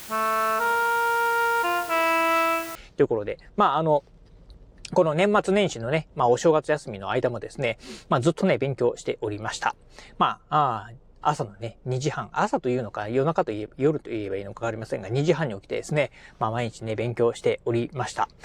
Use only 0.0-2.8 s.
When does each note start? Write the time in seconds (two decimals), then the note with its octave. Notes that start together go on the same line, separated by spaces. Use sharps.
0.10 A3
0.59 A#4
1.63 F4
1.89 E4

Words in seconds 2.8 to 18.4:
ということで、まあ、あの、この年末年始のね、まあお正月休みの間もですね、まあずっとね、勉強しておりました。まあ、あ朝のね、2時半、朝というのか、夜中と言え、夜と言えばいいのかわかりませんが、2時半に起きてですね、まあ毎日ね、勉強しておりました。